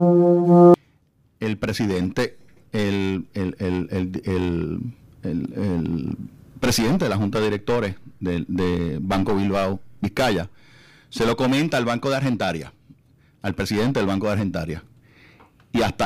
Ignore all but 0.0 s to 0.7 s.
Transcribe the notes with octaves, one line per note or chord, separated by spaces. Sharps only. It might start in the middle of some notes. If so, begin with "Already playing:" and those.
Already playing: F3
F3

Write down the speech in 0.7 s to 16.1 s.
el presidente, el, presidente de la Junta de Directores de Banco Bilbao Vizcaya, se lo comenta al Banco de Argentaria, al presidente del Banco de Argentaria. Y hasta